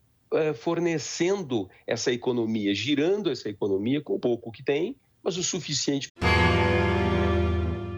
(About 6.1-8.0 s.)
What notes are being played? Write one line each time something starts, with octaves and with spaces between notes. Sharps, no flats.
E2 G#2 B2 F3 G3 G#3 A#3 F4